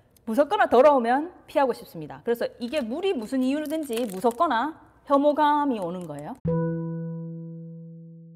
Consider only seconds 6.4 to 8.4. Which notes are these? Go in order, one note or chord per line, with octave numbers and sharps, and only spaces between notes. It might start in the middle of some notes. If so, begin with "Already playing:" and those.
E3 B4